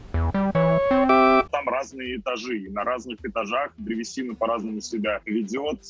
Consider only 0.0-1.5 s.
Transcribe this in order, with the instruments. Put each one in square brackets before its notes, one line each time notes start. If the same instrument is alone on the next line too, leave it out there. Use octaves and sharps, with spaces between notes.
[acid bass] E2
G3
[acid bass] E3 [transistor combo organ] C#5
[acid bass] C4
[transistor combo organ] G4 E5 D6